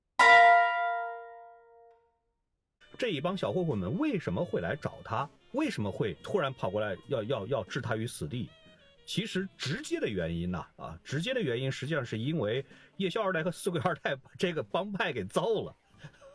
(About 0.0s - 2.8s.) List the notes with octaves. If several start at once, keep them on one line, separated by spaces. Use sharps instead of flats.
A#4 F5 A#5 B5